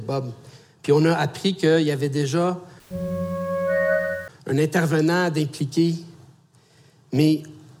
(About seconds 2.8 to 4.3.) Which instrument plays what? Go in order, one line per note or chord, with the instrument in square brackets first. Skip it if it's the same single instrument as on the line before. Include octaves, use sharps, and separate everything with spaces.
[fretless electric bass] F#2 F3 F#3 [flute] C#5
[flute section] D#5 F#6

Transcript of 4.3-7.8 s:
un intervenant d'impliquer, mais